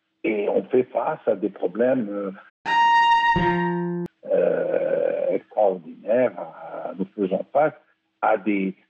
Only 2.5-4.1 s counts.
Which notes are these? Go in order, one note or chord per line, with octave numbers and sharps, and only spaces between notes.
A#5
F3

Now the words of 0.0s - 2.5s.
et on fait face à des problèmes euh,